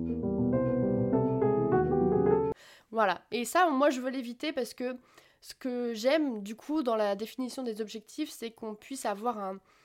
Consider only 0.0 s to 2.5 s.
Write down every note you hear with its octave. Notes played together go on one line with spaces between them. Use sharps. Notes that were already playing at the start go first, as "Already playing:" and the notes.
Already playing: E2
A#3
G3
B2
C2 C5
B3
G3
B2
C3 A4
B3
G#3 G#4
E3
D#2 F#4
B3
G4
F#3
G#4
C#3
G#4
A4